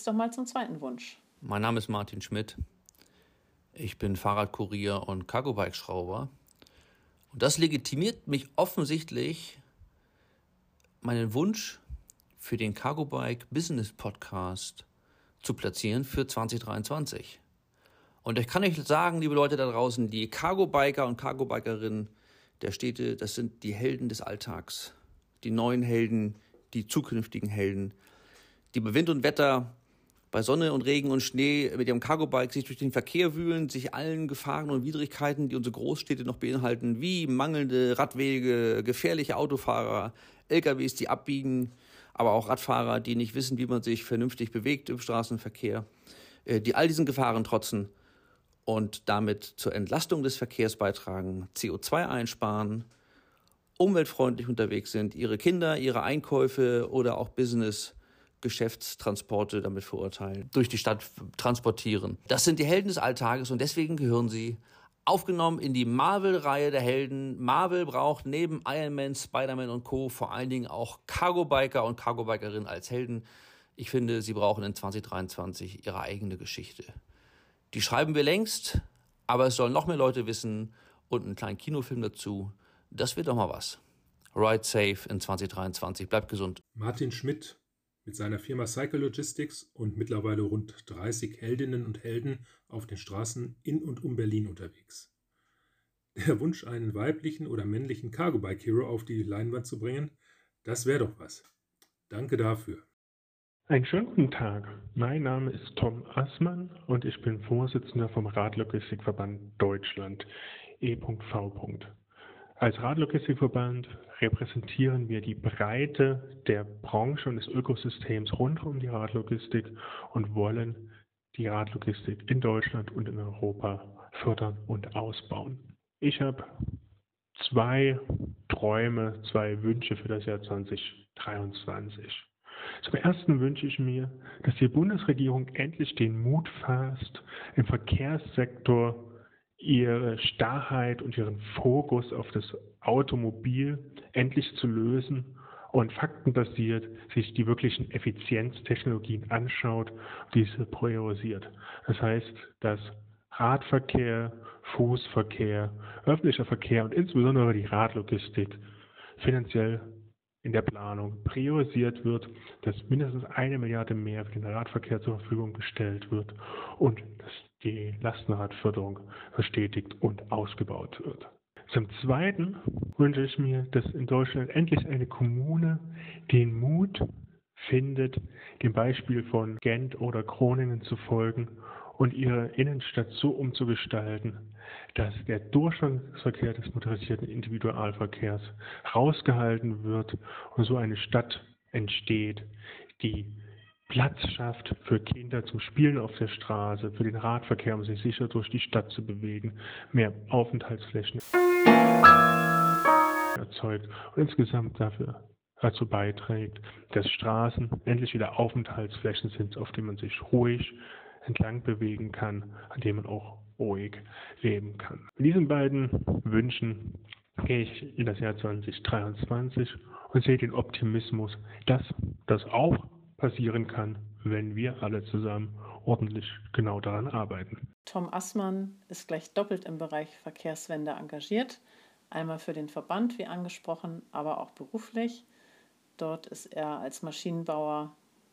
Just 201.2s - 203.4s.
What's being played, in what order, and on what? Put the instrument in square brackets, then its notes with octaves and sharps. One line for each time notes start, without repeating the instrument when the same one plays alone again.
[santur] F4
[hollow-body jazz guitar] E3 A#3 C#4 [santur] A5
[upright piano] D6 E6 G#6
[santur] D#4 C#5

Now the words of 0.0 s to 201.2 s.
doch mal zum zweiten Wunsch. Mein Name ist Martin Schmidt. Ich bin Fahrradkurier und Cargo-Bike-Schrauber und das legitimiert mich offensichtlich, meinen Wunsch für den Cargo Bike Business Podcast zu platzieren für 2023. Und ich kann euch sagen, liebe Leute da draußen, die Cargo Biker und Cargo Bikerinnen der Städte, das sind die Helden des Alltags. Die neuen Helden, die zukünftigen Helden, die bei Wind und Wetter bei Sonne und Regen und Schnee mit ihrem Cargo-Bike sich durch den Verkehr wühlen, sich allen Gefahren und Widrigkeiten, die unsere Großstädte noch beinhalten, wie mangelnde Radwege, gefährliche Autofahrer, LKWs, die abbiegen, aber auch Radfahrer, die nicht wissen, wie man sich vernünftig bewegt im Straßenverkehr, äh, die all diesen Gefahren trotzen und damit zur Entlastung des Verkehrs beitragen, CO2 einsparen, umweltfreundlich unterwegs sind, ihre Kinder, ihre Einkäufe oder auch Business Geschäftstransporte damit verurteilen, durch die Stadt transportieren. Das sind die Helden des Alltages und deswegen gehören sie aufgenommen in die Marvel-Reihe der Helden. Marvel braucht neben Iron Man, Spider-Man und Co. vor allen Dingen auch Cargo-Biker und Cargo-Bikerinnen als Helden. Ich finde, sie brauchen in 2023 ihre eigene Geschichte. Die schreiben wir längst, aber es sollen noch mehr Leute wissen und einen kleinen Kinofilm dazu. Das wird doch mal was. Ride safe in 2023. Bleibt gesund. Martin Schmidt mit seiner Firma Cycle Logistics und mittlerweile rund 30 Heldinnen und Helden auf den Straßen in und um Berlin unterwegs. Der Wunsch, einen weiblichen oder männlichen Cargo Bike Hero auf die Leinwand zu bringen, das wäre doch was. Danke dafür. Einen schönen guten Tag. Mein Name ist Tom Assmann und ich bin Vorsitzender vom Radlogistikverband Deutschland E.V. Als Radlogistikverband repräsentieren wir die Breite der Branche und des Ökosystems rund um die Radlogistik und wollen die Radlogistik in Deutschland und in Europa fördern und ausbauen. Ich habe zwei Träume, zwei Wünsche für das Jahr 2023. Zum Ersten wünsche ich mir, dass die Bundesregierung endlich den Mut fasst, im Verkehrssektor ihre Starrheit und ihren Fokus auf das Automobil endlich zu lösen und faktenbasiert sich die wirklichen Effizienztechnologien anschaut, diese priorisiert. Das heißt, dass Radverkehr, Fußverkehr, öffentlicher Verkehr und insbesondere die Radlogistik finanziell in der Planung priorisiert wird, dass mindestens eine Milliarde mehr für den Radverkehr zur Verfügung gestellt wird und dass die Lastenradförderung verstetigt und ausgebaut wird. Zum Zweiten wünsche ich mir, dass in Deutschland endlich eine Kommune den Mut findet, dem Beispiel von Gent oder Groningen zu folgen und ihre Innenstadt so umzugestalten, dass der Durchgangsverkehr des motorisierten Individualverkehrs rausgehalten wird und so eine Stadt entsteht, die Platz schafft für Kinder zum Spielen auf der Straße, für den Radverkehr, um sich sicher durch die Stadt zu bewegen, mehr Aufenthaltsflächen